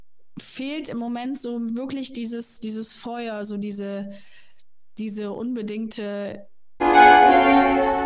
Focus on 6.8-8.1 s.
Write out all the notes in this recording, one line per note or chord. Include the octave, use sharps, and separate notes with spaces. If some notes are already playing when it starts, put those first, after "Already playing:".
Already playing: B3 D4 F4 G#4
F#5 G#5
C#4 F#4 A4 F5 G5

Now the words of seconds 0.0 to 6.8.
fehlt im Moment so wirklich dieses, dieses Feuer, so diese, diese unbedingte